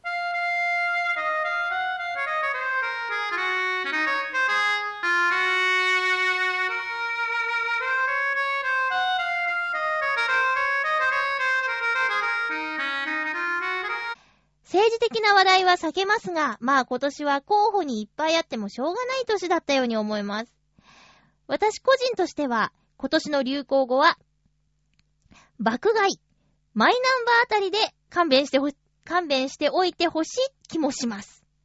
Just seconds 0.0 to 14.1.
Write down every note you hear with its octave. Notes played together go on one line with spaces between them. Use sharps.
F5
F5
D#5
F5
F#5
F5
C#5
D#5
C#5
C5
A#4
G#4
F4
F#4
C#4
D#4
C#5
C5
G#4
F4
F#4
A#4
C5
C#5
C#5
C5
F#5
F5
F5
D#5
C#5
A#4
C5
C#5
D#5
C5
C#5
C5
C5
A#4
A#4
C5
G#4
A#4
D#4
C#4
D#4
D#4
F4
F#4
G#4
A#4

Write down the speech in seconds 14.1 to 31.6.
政治的な話題は避けますが、まあ今年は候補にいっぱいあってもしょうがない年だったように思います。私個人としては、今年の流行語は、爆買い、マイナンバーあたりで勘弁してほ、勘弁しておいてほしい気もします。